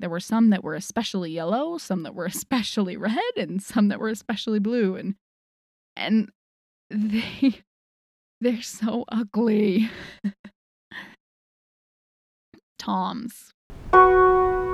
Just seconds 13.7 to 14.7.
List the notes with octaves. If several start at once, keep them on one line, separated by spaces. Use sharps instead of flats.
F#4 B4 C#6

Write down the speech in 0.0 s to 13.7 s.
There were some that were especially yellow, some that were especially red, and some that were especially blue. And and they they're so ugly. Toms.